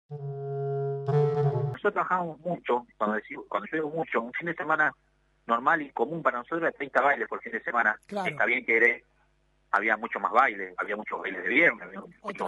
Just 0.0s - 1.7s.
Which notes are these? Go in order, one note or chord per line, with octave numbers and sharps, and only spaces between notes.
D3
C#3
C#3
D3
D3
C#3
B2